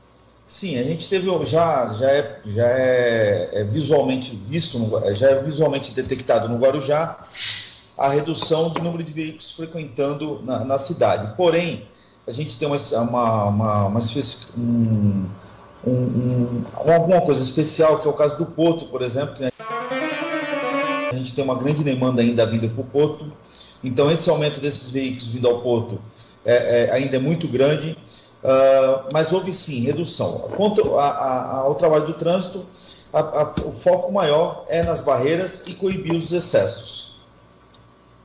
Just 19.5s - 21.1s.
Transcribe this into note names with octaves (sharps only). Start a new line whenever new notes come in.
A3
A#3
B3
C4
D#4
D4
E4
D#4
D4
C#4
B3
C#4
D4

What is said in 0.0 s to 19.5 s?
Sim, a gente teve já já é, já é, é visualmente visto, já é visualmente detectado no Guarujá a redução do número de veículos frequentando na, na cidade. Porém, a gente tem uma, uma, uma, uma um, um, um, alguma coisa especial, que é o caso do Porto, por exemplo, que a